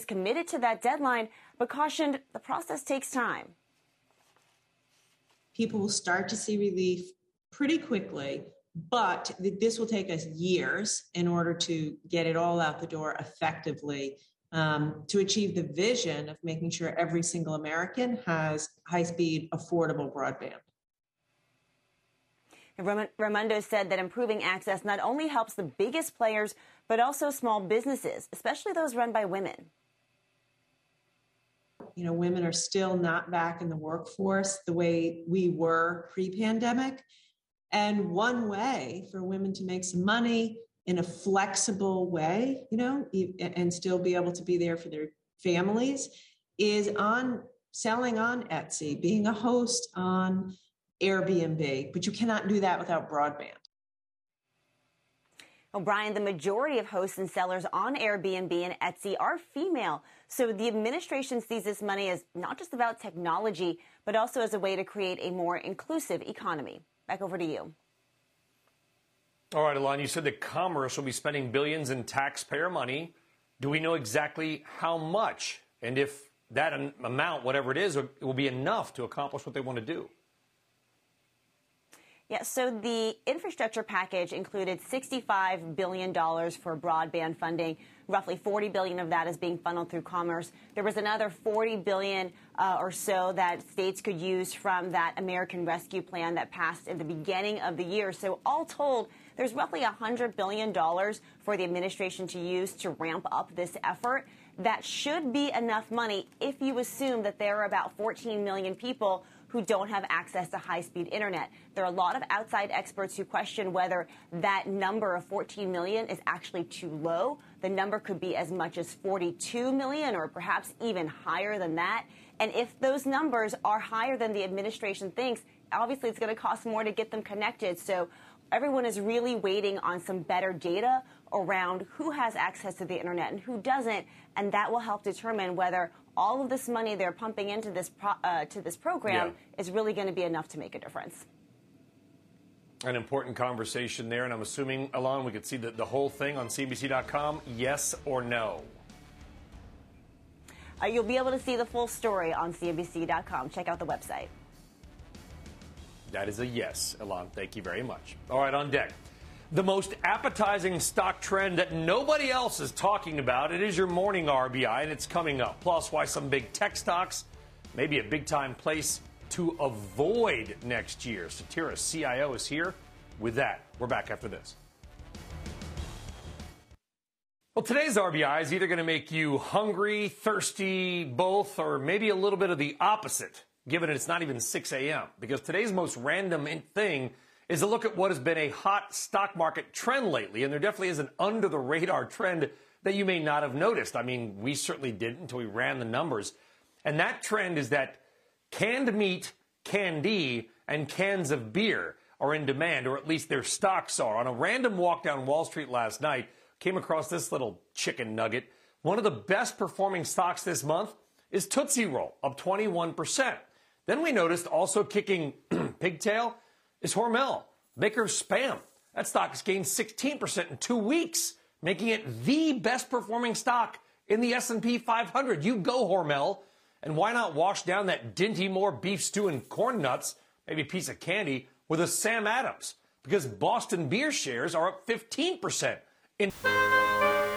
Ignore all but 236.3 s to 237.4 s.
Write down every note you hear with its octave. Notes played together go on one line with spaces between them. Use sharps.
G#2 C5
G#2 C5
G#3 D5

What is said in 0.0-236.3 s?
committed to that deadline, but cautioned the process takes time people will start to see relief pretty quickly, but this will take us years in order to get it all out the door effectively um, to achieve the vision of making sure every single American has high speed, affordable broadband. Raimondo said that improving access not only helps the biggest players, but also small businesses, especially those run by women you know, women are still not back in the workforce the way we were pre pandemic. And one way for women to make some money in a flexible way, you know, and still be able to be there for their families is on selling on Etsy, being a host on Airbnb. But you cannot do that without broadband. O'Brien, the majority of hosts and sellers on Airbnb and Etsy are female. So the administration sees this money as not just about technology, but also as a way to create a more inclusive economy. Back over to you. All right, Ylan, you said that commerce will be spending billions in taxpayer money. Do we know exactly how much? And if that amount, whatever it is, will be enough to accomplish what they want to do? Yeah, so the infrastructure package included $65 billion for broadband funding. Roughly 40 billion of that is being funneled through commerce. There was another 40 billion uh, or so that states could use from that American Rescue Plan that passed in the beginning of the year. So all told, there's roughly $100 billion for the administration to use to ramp up this effort. That should be enough money if you assume that there are about 14 million people who don't have access to high speed internet. There are a lot of outside experts who question whether that number of 14 million is actually too low. The number could be as much as 42 million or perhaps even higher than that. And if those numbers are higher than the administration thinks, obviously it's going to cost more to get them connected. So everyone is really waiting on some better data around who has access to the internet and who doesn't, and that will help determine whether all of this money they're pumping into this pro- uh, to this program yeah. is really going to be enough to make a difference. An important conversation there, and I'm assuming, Ylan, we could see the, the whole thing on CNBC.com. Yes or no? Uh, you'll be able to see the full story on CNBC.com. Check out the website. That is a yes, Ylan. Thank you very much. All right, on deck. The most appetizing stock trend that nobody else is talking about. It is your morning RBI, and it's coming up. Plus, why some big tech stocks may be a big time place to avoid next year. Cetera CIO is here with that. We're back after this. Well, today's RBI is either going to make you hungry, thirsty, both, or maybe a little bit of the opposite given it's not even 6 a.m. Because today's most random thing is to look at what has been a hot stock market trend lately. And there definitely is an under the radar trend that you may not have noticed. I mean, we certainly didn't until we ran the numbers. And that trend is that canned meat, candy, and cans of beer are in demand, or at least their stocks are. On a random walk down Wall Street last night, came across this little chicken nugget. One of the best performing stocks this month is Tootsie Roll, up 21%. Then we noticed also kicking pigtail is Hormel, maker of Spam. That stock has gained 16% in two weeks, making it the best performing stock in the S&P 500. You go Hormel. And why not wash down that Dinty Moore beef stew and corn nuts, maybe a piece of candy, with a Sam Adams? Because Boston beer shares are up 15% in